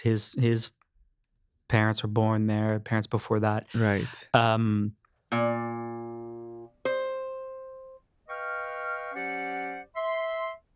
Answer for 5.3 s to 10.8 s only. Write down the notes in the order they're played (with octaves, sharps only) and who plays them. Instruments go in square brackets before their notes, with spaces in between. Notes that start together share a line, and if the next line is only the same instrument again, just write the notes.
[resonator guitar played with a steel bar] A#2
C5
[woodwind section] B4 D#5 F5 G5 C#6 F6
F#3 C#4 G4 C5 D5 F#5
E5 C6